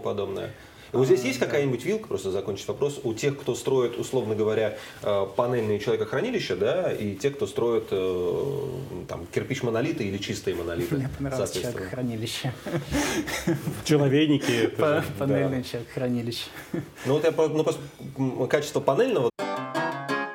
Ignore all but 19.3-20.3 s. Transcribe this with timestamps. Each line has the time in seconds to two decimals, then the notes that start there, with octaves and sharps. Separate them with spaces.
19.39 G3 B3 D4
19.56 C3
19.75 D#3 F#3 B3 E4
19.92 C#3
20.09 F3 G#3 C#4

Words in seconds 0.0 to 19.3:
подобное. И вот здесь есть какая-нибудь вилка, просто закончить вопрос, у тех, кто строит, условно говоря, э, панельные человекохранилища, да, и те, кто строит э, там, кирпич-монолиты или чистые монолиты. Мне понравилось человекохранилище. Человейники. Панельное человекохранилище. Ну вот я ну, качество панельного